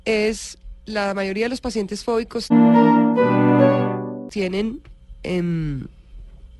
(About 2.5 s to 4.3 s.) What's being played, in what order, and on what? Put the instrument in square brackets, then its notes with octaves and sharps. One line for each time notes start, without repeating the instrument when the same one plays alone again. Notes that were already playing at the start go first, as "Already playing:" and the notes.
Already playing: [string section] E3 A#3 D4
A#4
B2 G3 B3 D4 B4
C#5